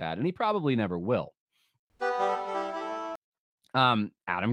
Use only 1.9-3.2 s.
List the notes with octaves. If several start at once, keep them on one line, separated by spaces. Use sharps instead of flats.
B3 G4 B4
G3 G4
A4
G3
A4
E4 G4
E4 G4
A4
A3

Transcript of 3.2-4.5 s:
Um, Adam